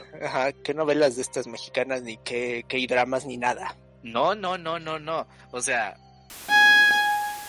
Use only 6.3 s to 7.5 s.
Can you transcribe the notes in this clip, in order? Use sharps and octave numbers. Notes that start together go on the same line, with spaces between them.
G#5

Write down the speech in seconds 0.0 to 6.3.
Ajá, qué novelas de estas mexicanas, ni qué, qué dramas, ni nada? No, no, no, no, no. O sea,